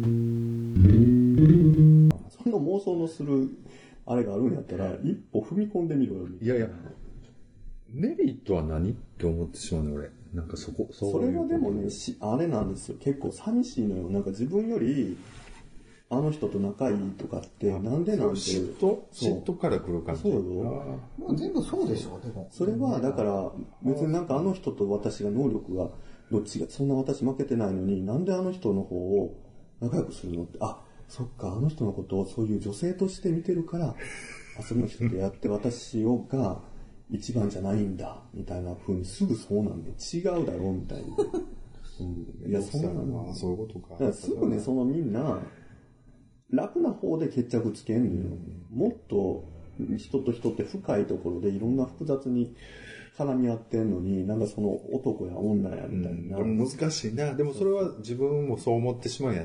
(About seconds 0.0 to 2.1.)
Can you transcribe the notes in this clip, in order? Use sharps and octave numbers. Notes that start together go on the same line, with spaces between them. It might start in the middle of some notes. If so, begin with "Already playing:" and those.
Already playing: A#2
F#2
G#2
A#2
B2
D#3
F3
D#3
D#3